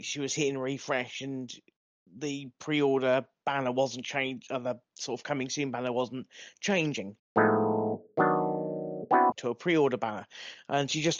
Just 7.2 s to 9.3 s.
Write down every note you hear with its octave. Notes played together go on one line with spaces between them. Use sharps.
A2 F3 G#3 A3 B3 D#4
D#3 F#3 B3 D4
B3 C4 D4 E4 F#4 B4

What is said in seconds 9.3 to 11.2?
to a pre-order banner. And she just